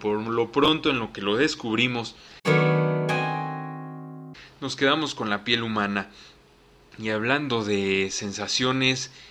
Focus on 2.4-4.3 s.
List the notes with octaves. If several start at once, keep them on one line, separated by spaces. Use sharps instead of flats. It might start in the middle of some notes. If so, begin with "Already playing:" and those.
D#3 F#3 A3 B3 D4 C#5
C4 F#4 D#5 G5 G#5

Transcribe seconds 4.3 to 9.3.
nos quedamos con la piel humana. Y hablando de sensaciones,